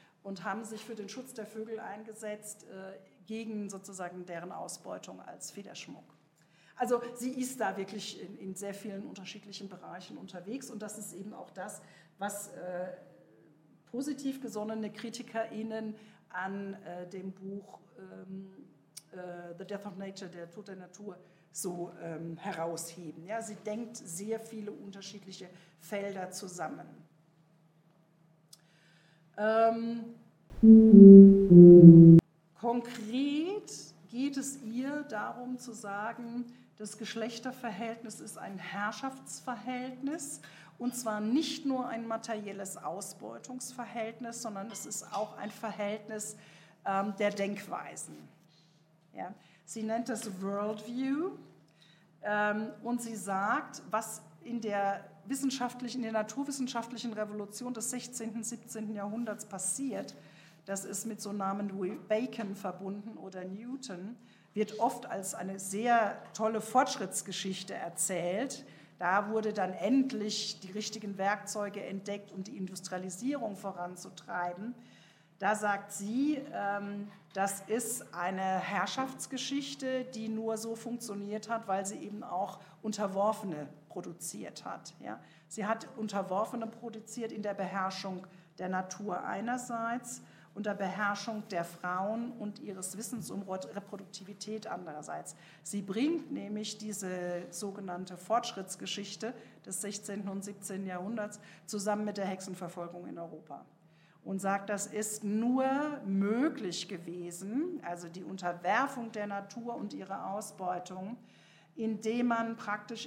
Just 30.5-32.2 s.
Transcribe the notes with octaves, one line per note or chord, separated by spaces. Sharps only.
A3
G3
F3
E3